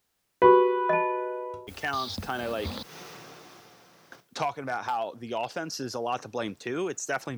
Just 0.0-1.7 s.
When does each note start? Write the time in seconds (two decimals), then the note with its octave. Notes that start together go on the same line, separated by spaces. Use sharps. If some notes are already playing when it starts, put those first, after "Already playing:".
0.42 F#4 G4 B4
0.89 D#5 A5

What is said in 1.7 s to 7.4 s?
accounts, kind of like talking about how the offense is a lot to blame too. It's definitely